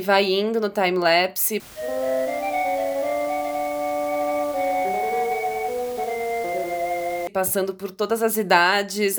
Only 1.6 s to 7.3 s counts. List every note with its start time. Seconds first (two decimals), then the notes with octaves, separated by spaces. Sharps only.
1.76 D#5
1.82 B3
1.88 C4
2.01 E5
2.27 D4 F5
2.41 G5
2.52 F#5
2.64 C#4
2.77 E5
2.95 C#4
3.02 D4 F5
3.28 F#5
3.43 F5
3.53 F#5
4.53 C#4 F#5
4.73 C#4
4.84 G3
4.93 G#3
5.02 A3
5.11 A#3
5.30 A3
5.68 B3
5.97 A3 F#5
6.05 A#3 F5
6.43 F3
6.54 F#3
6.63 F3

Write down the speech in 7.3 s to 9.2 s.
passando por todas as idades